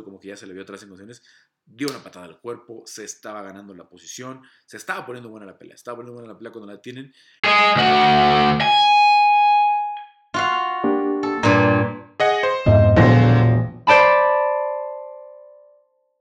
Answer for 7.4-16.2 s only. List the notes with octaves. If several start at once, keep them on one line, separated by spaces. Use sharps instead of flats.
G#4 D#5
D2 F#4
G#5
F4 F#4 F5
A#3 D4 G4
A4
G2 A#2 A#5 C6
G#4 D#5 F#5
C5
F2 G#2 B2 D#5 E5
E1 A#1 A#2 D3 F3 F#3 C5 A#6
C5 D5 A5 B5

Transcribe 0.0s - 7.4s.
y como que ya se le vio otra vez en condiciones, dio una patada al cuerpo, se estaba ganando la posición, se estaba poniendo buena la pelea, estaba poniendo buena la pelea cuando la tienen